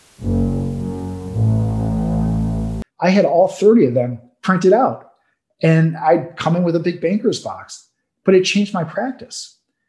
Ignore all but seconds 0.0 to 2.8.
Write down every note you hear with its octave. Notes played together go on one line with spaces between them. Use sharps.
F#1
F#2
A1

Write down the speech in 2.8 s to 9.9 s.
I had all 30 of them printed out and I'd come in with a big banker's box, but it changed my practice.